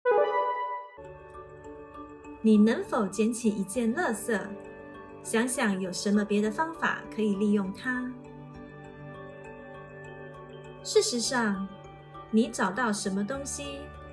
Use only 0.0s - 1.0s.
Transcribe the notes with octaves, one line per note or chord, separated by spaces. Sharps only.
B4
G#4
D5
B5